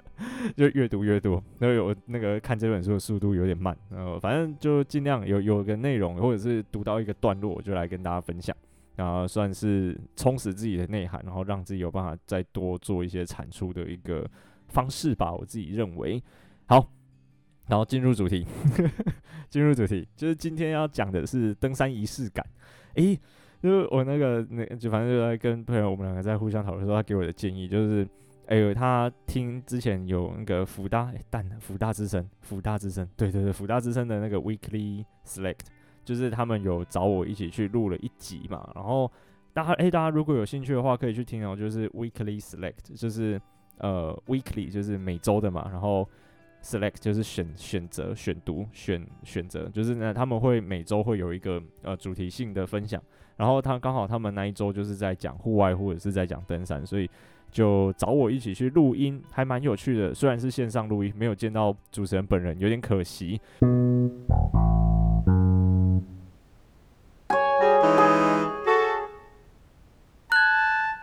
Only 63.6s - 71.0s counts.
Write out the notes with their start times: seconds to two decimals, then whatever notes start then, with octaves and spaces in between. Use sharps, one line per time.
63.62 B2
64.29 D#1
64.54 A1
65.27 F#2
67.30 C#5 G#5
67.60 G3 F#4 G#4
67.82 E3 G#3 D#4
67.98 G#4
68.67 F#4 A4
70.32 A5 F#6 G#6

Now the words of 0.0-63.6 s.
就越读越多，然后有那个看这本书的速度有点慢，然后反正就尽量有有个内容或者是读到一个段落，我就来跟大家分享。然后算是充实自己的内涵，然后让自己有办法再多做一些产出的一个方式吧，我自己认为。好，然后进入主题，进入主题，就是今天要讲的是登山仪式感。诶，就是我那个那就反正就在跟朋友我们两个在互相讨论说，他给我的建议就是。哎呦，他听之前有那个福大哎，蛋辅大之声，福大之声，对对对，福大之声的那个 Weekly Select，就是他们有找我一起去录了一集嘛。然后大家哎，大家如果有兴趣的话，可以去听哦。就是 Weekly Select，就是 呃 Weekly 就是每周的嘛。然后 Select 就是选选择、选读、选选择，就是呢他们会每周会有一个呃主题性的分享。然后他刚好他们那一周就是在讲户外或者是在讲登山，所以。就找我一起去录音，还蛮有趣的。虽然是线上录音，没有见到主持人本人，有点可惜。